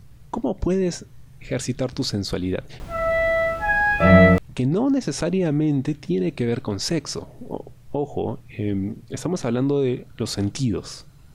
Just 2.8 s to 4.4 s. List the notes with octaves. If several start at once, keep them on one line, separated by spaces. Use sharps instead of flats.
E5
G#5
F#2 F3 D5 E5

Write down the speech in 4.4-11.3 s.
Que no necesariamente tiene que ver con sexo. Ojo, em, estamos hablando de los sentidos,